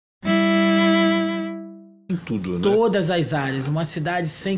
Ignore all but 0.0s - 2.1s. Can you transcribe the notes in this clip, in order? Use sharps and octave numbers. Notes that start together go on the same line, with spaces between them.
G3 E4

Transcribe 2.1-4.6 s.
em tudo, né? Todas as áreas. Uma cidade sem